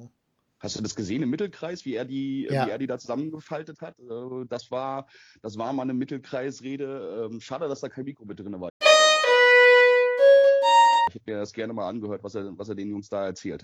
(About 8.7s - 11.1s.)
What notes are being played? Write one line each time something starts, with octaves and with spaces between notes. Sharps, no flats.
D#5
B4
C#5
A#5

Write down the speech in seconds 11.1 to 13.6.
Ich hätte mir das gerne mal angehört, was er, was er den Jungs da erzählt